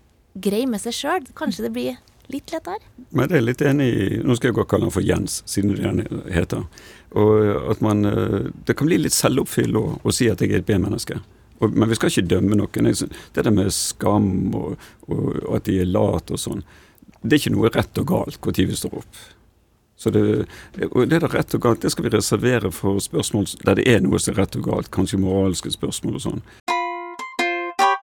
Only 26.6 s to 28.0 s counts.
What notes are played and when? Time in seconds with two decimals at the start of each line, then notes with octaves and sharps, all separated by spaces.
26.68 F4 B5
27.19 C6
27.39 F4 C5
27.79 G4 C#5 G5 B5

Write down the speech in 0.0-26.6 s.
grei med seg sjøl. Kanskje det blir litt lettere. Men jeg er litt enig i Nå skal jeg godt kalle han for Jens, siden det han heter. Og at man eh, Det kan bli litt selvoppfyll å, å si at jeg er et B-menneske. Men vi skal ikke dømme noen. Det der med skam og, og, og at de er late og sånn, det er ikke noe rett og galt når vi står opp. Så det, og det er rett og galt, det skal vi reservere for spørsmål der det er noe som er rett og galt, kanskje moralske spørsmål og sånn.